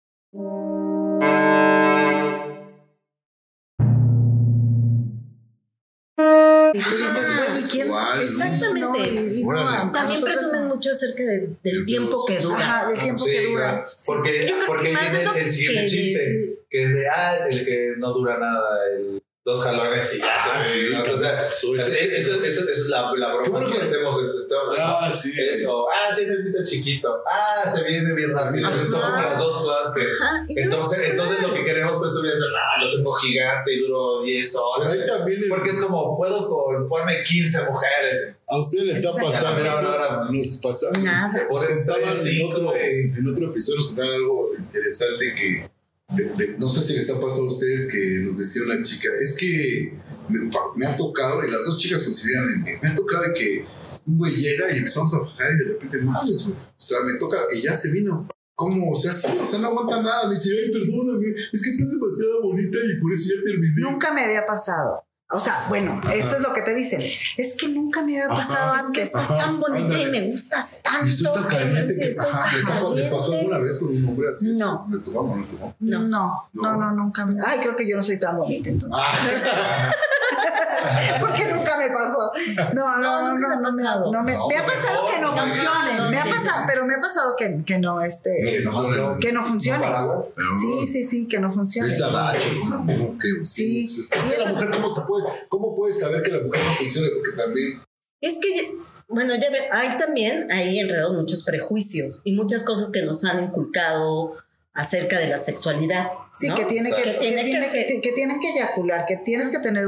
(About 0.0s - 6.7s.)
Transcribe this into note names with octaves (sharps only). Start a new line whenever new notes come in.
G3 D#4
D3
A#2 D3 G#3 B3
D#4